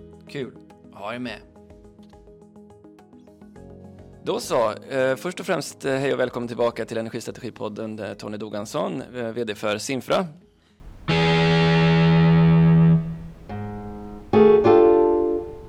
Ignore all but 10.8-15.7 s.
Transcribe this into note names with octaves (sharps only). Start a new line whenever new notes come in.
E3 G#4
G#2
D#3 A3 F#4 G#4
D4 F4 G4 A4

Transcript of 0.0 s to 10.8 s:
Kul att ha er med! Då så, eh, först och främst eh, hej och välkommen tillbaka till Energistrategipodden Tony Dogansson, eh, VD för Simfra.